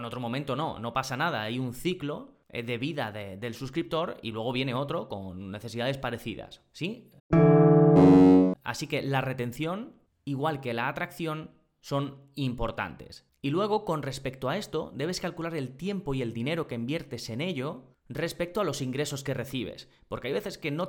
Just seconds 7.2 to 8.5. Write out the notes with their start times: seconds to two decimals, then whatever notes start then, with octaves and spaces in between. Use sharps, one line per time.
7.33 D3 E3
7.96 F#2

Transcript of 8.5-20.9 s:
Así que la retención, igual que la atracción, son importantes. Y luego, con respecto a esto, debes calcular el tiempo y el dinero que inviertes en ello respecto a los ingresos que recibes. Porque hay veces que no